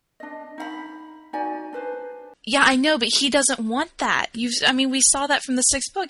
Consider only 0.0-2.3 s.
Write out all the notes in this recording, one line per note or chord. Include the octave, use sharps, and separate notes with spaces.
D4 D#5
D#4 F5 B5
D#4 F#4 D5 G#5
D4 B4 C5